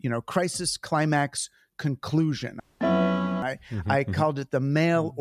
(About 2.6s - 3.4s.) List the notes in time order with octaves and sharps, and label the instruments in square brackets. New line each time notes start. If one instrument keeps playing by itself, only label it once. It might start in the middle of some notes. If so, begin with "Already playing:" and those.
[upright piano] F2 B3 E4 [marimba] F#3 [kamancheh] C#4 B4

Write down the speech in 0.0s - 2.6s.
You know, crisis, climax, conclusion.